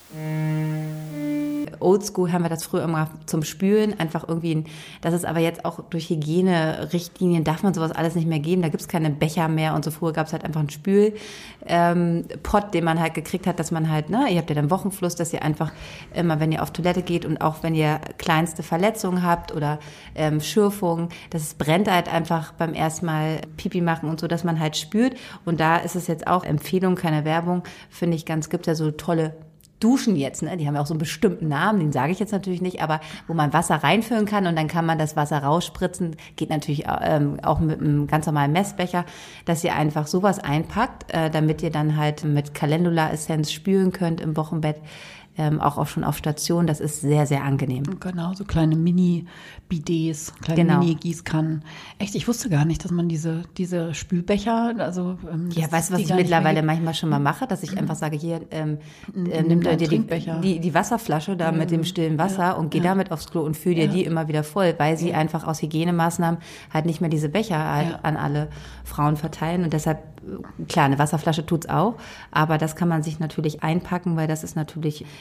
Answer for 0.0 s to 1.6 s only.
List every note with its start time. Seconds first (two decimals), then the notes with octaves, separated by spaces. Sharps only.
0.13 D#3
1.09 D4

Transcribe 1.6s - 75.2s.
oldschool haben wir das früher immer zum Spülen, einfach irgendwie, das ist aber jetzt auch durch Hygiene-Richtlinien darf man sowas alles nicht mehr geben. Da gibt's keine Becher mehr und so früher gab's halt einfach einen Spülpott, ähm, den man halt gekriegt hat, dass man halt, ne, ihr habt ja dann Wochenfluss, dass ihr einfach immer, wenn ihr auf Toilette geht und auch wenn ihr kleinste Verletzungen habt oder ähm, Schürfungen, das brennt halt einfach beim ersten Mal Pipi machen und so, dass man halt spürt. Und da ist es jetzt auch Empfehlung, keine Werbung, finde ich ganz, gibt ja so tolle Duschen jetzt, ne? Die haben ja auch so einen bestimmten Namen, den sage ich jetzt natürlich nicht, aber wo man Wasser reinfüllen kann und dann kann man das Wasser rausspritzen. Geht natürlich ähm, auch mit einem ganz normalen Messbecher, dass ihr einfach sowas einpackt, äh, damit ihr dann halt mit Calendula-Essenz spülen könnt im Wochenbett ähm, auch, auch schon auf Station. Das ist sehr, sehr angenehm. Genau, so kleine Mini-Bidets, kleine genau. Mini-Gießkannen. Echt, ich wusste gar nicht, dass man diese, diese Spülbecher, also ähm, Ja, weißt du, was ich mittlerweile manchmal schon mal mache, dass ich mhm. einfach sage, hier, ähm, äh, nimm dir die, die, die Wasserflasche da mhm. mit dem stillen Wasser ja, und geh ja. damit aufs Klo und füll dir ja. die immer wieder voll, weil sie einfach aus Hygienemaßnahmen halt nicht mehr diese Becher halt an alle Frauen verteilen und deshalb klar, eine Wasserflasche tut's auch, aber das kann man sich natürlich einpacken, weil das ist natürlich